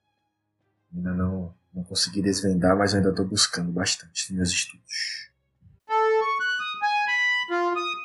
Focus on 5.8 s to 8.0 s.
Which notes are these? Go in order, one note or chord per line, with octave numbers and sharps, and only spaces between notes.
A4
C#6
F#6
D#6
G#5
B5
F4
D#6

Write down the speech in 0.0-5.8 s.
Ainda não, não consegui desvendar, mas ainda estou buscando bastante nos meus estudos.